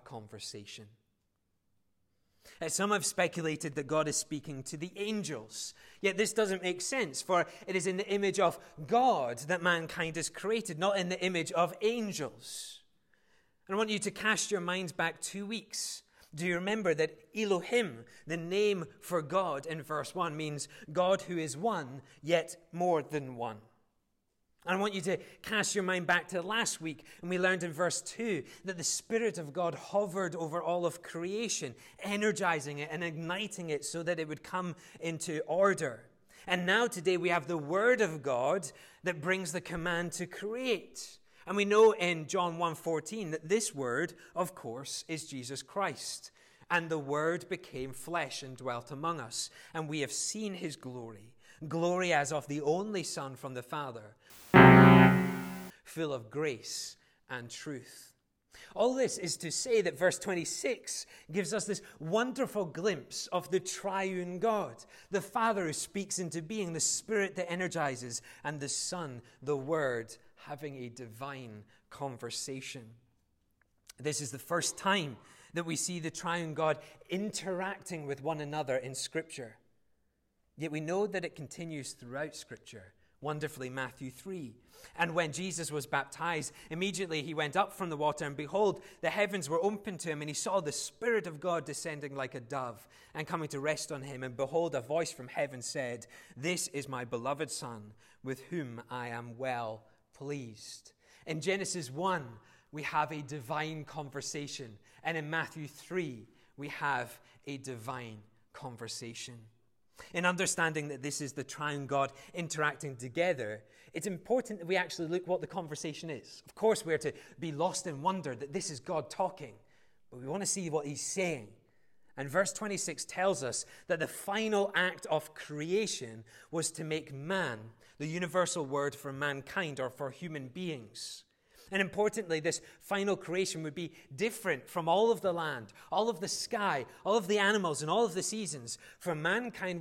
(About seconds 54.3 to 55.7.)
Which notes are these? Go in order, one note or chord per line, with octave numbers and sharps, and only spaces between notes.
C#2 C3 F#3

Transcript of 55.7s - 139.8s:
full of grace and truth. All this is to say that verse 26 gives us this wonderful glimpse of the triune God, the Father who speaks into being, the Spirit that energizes, and the Son, the Word, having a divine conversation. This is the first time that we see the triune God interacting with one another in Scripture. Yet we know that it continues throughout Scripture. Wonderfully, Matthew 3. And when Jesus was baptized, immediately he went up from the water, and behold, the heavens were opened to him, and he saw the Spirit of God descending like a dove and coming to rest on him. And behold, a voice from heaven said, This is my beloved Son, with whom I am well pleased. In Genesis 1, we have a divine conversation. And in Matthew 3, we have a divine conversation. In understanding that this is the triune God interacting together, it's important that we actually look what the conversation is. Of course, we're to be lost in wonder that this is God talking, but we want to see what he's saying. And verse 26 tells us that the final act of creation was to make man, the universal word for mankind or for human beings. And importantly, this final creation would be different from all of the land, all of the sky, all of the animals, and all of the seasons. For mankind